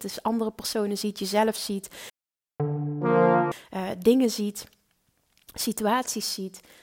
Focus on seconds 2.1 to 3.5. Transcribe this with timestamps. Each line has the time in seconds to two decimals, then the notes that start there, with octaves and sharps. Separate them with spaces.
2.60 D3
3.02 F3 A#3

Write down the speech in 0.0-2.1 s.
Dus andere personen ziet, jezelf ziet,